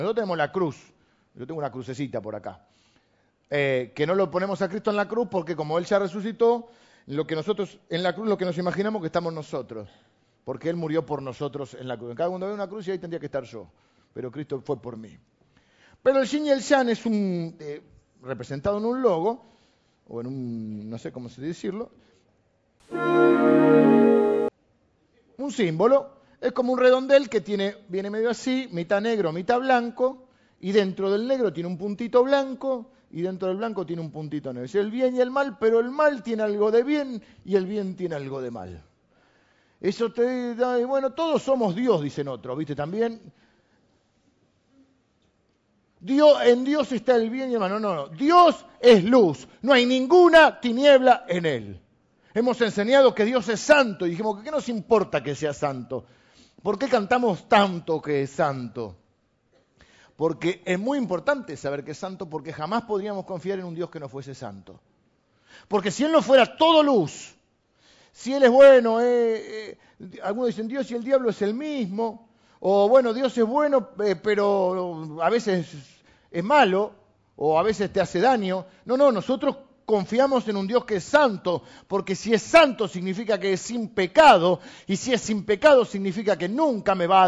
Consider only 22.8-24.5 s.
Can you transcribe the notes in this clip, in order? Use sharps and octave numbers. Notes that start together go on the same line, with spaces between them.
D#3 A#3 C#4 F4
D#4
G#4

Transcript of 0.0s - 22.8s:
Nosotros tenemos la cruz. Yo tengo una crucecita por acá. Eh, que no lo ponemos a Cristo en la cruz porque como Él ya resucitó, lo que nosotros, en la cruz lo que nos imaginamos que estamos nosotros. Porque Él murió por nosotros en la cruz. En cada uno ve una cruz y ahí tendría que estar yo. Pero Cristo fue por mí. Pero el Yin y el Yang es un, eh, representado en un logo, o en un, no sé cómo se decirlo,